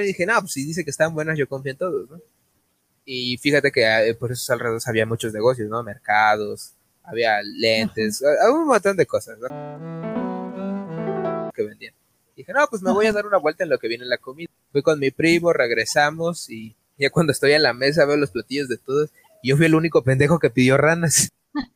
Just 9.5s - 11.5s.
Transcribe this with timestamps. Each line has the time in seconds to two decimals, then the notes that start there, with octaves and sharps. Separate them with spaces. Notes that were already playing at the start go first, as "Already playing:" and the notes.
Already playing: D3 C4
9.80 E3
10.03 A3
10.15 F#3 B3
10.52 G3
10.88 E3
10.98 A3
11.07 G4
11.16 F#4
11.25 E4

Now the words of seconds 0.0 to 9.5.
Y dije, no, pues si dice que están buenas, yo confío en todos, ¿no? Y fíjate que eh, por esos alrededores había muchos negocios, ¿no? Mercados, había lentes, había un montón de cosas, ¿no?